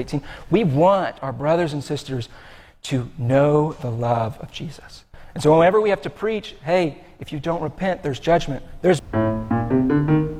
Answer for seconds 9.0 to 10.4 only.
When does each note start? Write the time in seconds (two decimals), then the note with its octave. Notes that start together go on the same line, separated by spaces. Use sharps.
9.13 A2
9.51 A#2
9.70 C3
9.90 D3
10.08 D#3